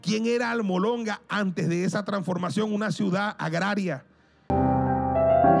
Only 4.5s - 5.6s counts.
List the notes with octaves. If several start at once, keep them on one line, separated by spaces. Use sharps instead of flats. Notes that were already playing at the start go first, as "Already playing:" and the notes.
Already playing: E2 C3 G3 G5
G5
E5
F5
E3 G3 C#4 G5